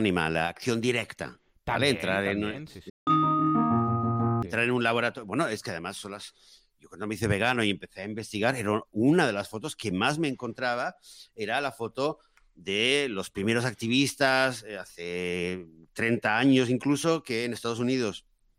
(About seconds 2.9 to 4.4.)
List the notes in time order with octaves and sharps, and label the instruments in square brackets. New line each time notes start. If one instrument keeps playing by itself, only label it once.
[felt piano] D#3 [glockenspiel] D#6
[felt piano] D#4
D#3
A#3
A#2
A#2
A#2
A#2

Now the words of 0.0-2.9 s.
animal, la acción directa. También, Entrar, en, también, sí, sí.